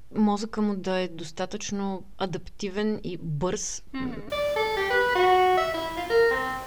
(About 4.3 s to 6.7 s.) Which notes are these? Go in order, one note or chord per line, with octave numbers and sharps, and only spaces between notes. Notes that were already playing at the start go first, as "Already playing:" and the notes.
D5
A4
G4
B4
F#4
E5
E4
F4
A#4
C4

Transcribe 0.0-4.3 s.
мозъка му да е достатъчно адаптивен и бърз, mm-hmm.